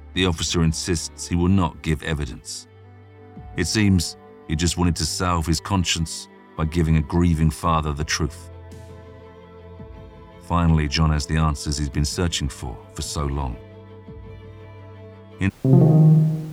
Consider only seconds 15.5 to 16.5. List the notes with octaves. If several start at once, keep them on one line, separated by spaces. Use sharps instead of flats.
C3
F3
D#3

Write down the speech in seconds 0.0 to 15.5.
the officer insists he will not give evidence. It seems he just wanted to salve his conscience by giving a grieving father the truth. Finally, John has the answers he's been searching for for so long. In